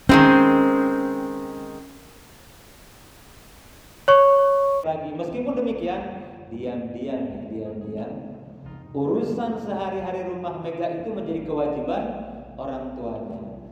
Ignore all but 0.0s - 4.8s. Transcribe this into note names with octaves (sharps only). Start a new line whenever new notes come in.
D#3 G#3 C4 C#4
C#5 C#6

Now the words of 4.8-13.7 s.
lagi. Meskipun demikian, diam-diam, diam-diam, urusan sehari-hari rumah megah itu menjadi kewajiban orang tuanya.